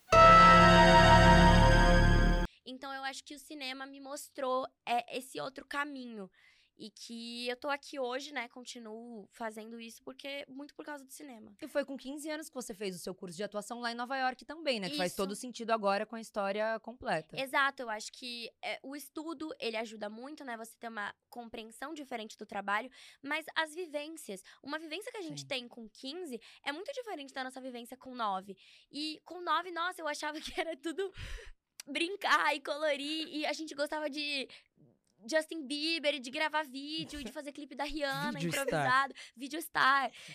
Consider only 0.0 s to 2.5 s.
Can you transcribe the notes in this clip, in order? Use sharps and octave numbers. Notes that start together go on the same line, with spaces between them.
D1 F3 E5 F#5 A#5 G6 G#6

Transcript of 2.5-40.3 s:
Então eu acho que o cinema me mostrou é, esse outro caminho. E que eu tô aqui hoje, né? Continuo fazendo isso porque muito por causa do cinema. E foi com 15 anos que você fez o seu curso de atuação lá em Nova York também, né? Que faz Isso. todo sentido agora com a história completa. Exato, eu acho que é, o estudo, ele ajuda muito, né? Você ter uma compreensão diferente do trabalho, mas as vivências, uma vivência que a gente Sim. tem com 15 é muito diferente da nossa vivência com 9. E com 9, nossa, eu achava que era tudo brincar e colorir, e a gente gostava de Justin Bieber, e de gravar vídeo, e de fazer clipe da Rihanna Video star. improvisado, vídeo star.